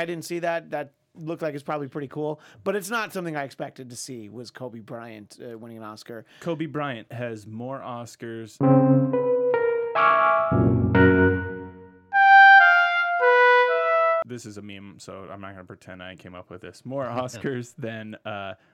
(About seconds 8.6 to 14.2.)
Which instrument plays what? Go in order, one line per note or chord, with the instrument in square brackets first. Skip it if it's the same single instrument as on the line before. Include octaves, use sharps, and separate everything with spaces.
[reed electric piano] C#3 C4
B4
A#4
E5 G#5 C#6 D6 E6 F6
C2 F#2 A#2
F#2 A#4 F#6
[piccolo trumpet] G5
F5
B4
E5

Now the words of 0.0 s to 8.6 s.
I didn't see that. That looked like it's probably pretty cool, but it's not something I expected to see. Was Kobe Bryant uh, winning an Oscar? Kobe Bryant has more Oscars.